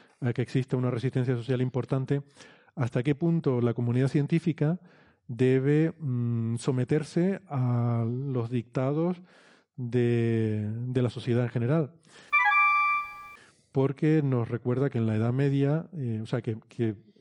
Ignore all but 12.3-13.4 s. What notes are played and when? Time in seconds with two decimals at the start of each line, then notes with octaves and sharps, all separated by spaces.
12.33 D6
12.39 B5
12.45 G#5
12.51 D6